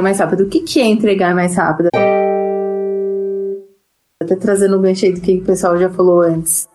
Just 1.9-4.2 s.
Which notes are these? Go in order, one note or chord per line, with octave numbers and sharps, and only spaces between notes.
G3 G4 A4 D#5 G5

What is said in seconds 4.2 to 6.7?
Até trazendo o gancho aí do que o pessoal já falou antes.